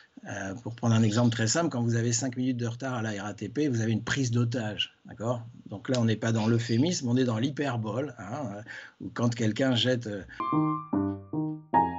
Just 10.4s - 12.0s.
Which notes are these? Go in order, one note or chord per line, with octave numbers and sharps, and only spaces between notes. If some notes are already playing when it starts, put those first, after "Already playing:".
Already playing: C6 D6
D#3
G2
D#3
F2 G#5 A#5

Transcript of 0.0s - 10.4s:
Euh, pour prendre un exemple très simple, quand vous avez 5 minutes de retard à la RATP, vous avez une prise d'otage. D'accord? Donc là, on n'est pas dans l'euphémisme, on est dans l'hyperbole. Hein, euh, où quand quelqu'un jette, euh,